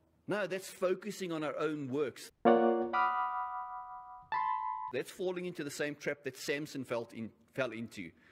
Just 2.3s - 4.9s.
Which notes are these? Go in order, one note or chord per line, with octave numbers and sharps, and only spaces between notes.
A#3 F4 C#5 D5 F#5
F#5 B5 D6 D#6 F6
A5 B5 C6